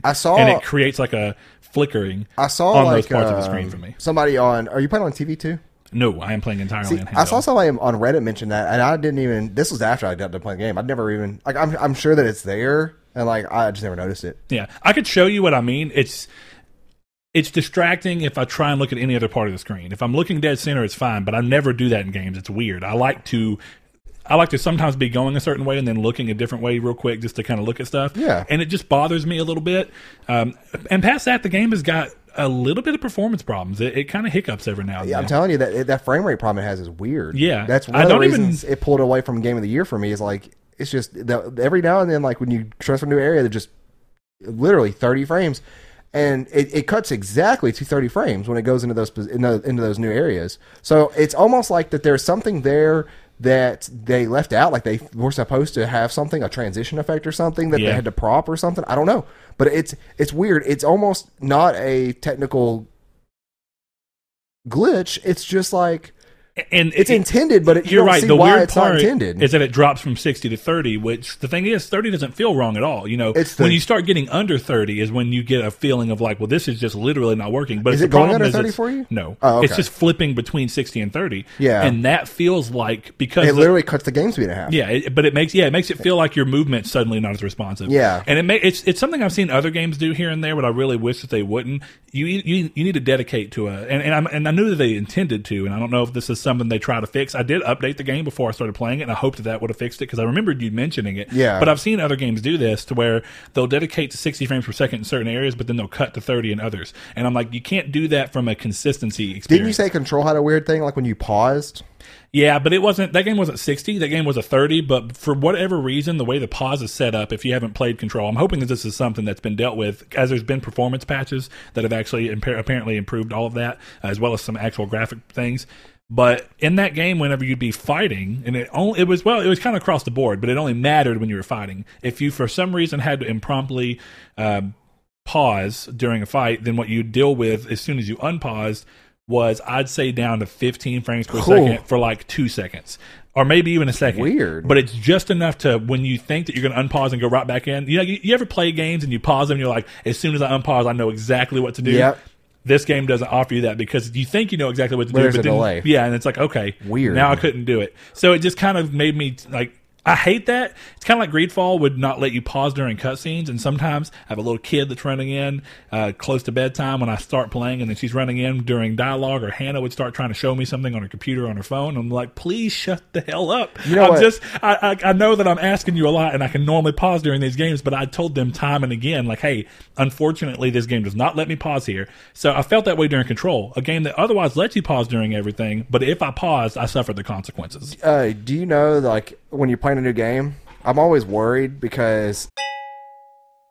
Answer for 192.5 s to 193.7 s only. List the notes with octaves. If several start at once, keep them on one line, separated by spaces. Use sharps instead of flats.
C#5 G#5 B6 E7 F#7